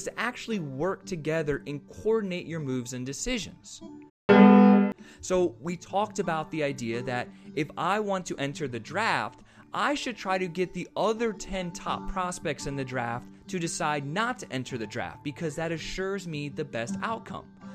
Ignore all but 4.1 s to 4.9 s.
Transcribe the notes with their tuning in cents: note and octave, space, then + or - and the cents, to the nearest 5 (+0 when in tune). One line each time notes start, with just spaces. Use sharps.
G3 +45 B3 +0 A4 +0